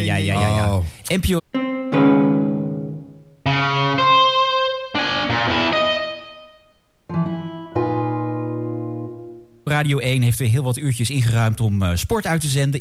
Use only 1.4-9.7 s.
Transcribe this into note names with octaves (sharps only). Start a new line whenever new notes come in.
C4
C#2 G#2 D#3 G#3 C#4 B4
C#3
C5
D4 G#5
A#2
E2 E4
D#5
E3 F3
E4
A#2 D#4 F4 B4 G#5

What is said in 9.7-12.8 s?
Radio 1 heeft weer heel wat uurtjes ingeruimd om eh, sport uit te zenden